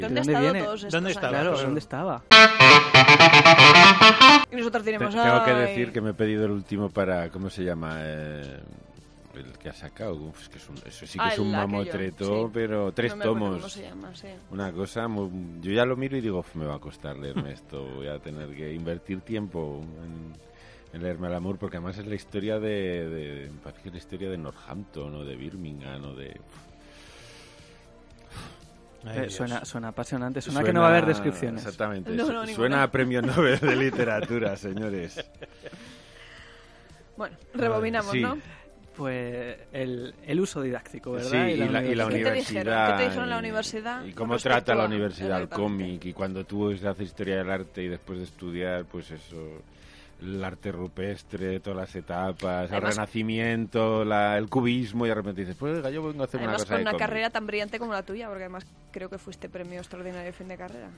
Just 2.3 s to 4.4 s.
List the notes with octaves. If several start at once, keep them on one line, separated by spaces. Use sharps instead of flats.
A3
C3
D3
C3
D3
E3
D3
E3
C3
D3
F3
G3
A3
C4
D4